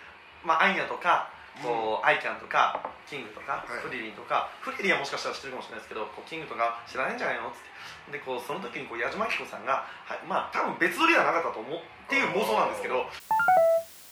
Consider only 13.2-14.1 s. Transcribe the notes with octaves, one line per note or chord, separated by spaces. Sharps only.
A5
F6
F#5
E5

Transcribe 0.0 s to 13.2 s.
まあアイニャとかこう、アイキャンとかキングとか、はい。フリリンとかフリリンはもしかしたら知ってるかもしれないですけどこうキングとか知らないんじゃないのって。でこうその時にこう矢島明子さんが、はい、まあ多分別撮りではなかったと思うっていう妄想なんですけど